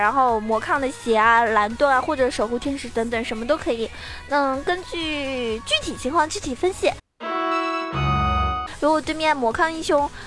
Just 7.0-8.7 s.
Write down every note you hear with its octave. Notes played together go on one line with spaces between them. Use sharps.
E4 F#4
E6
C#2 F#2 F#5 D#6